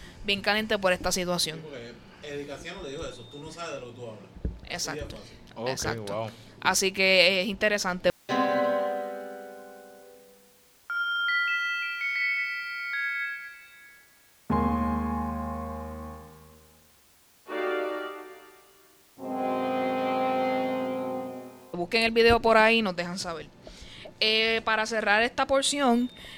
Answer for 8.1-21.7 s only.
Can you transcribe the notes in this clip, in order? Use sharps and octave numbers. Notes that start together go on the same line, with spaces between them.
G3 G#3 B3 C4
F6
B6
E7
D7
C#7
B6
G#6
D#2 G#3 G#5 C6
D#4 F#4 G4 A4 D5 F5
F#2 B2 G#3 C4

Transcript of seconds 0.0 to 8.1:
bien caliente por esta situación. Porque Edicaciano le dijo eso, tú no sabes de lo que tú hablas. Exacto. Exacto. wow. Así que es interesante.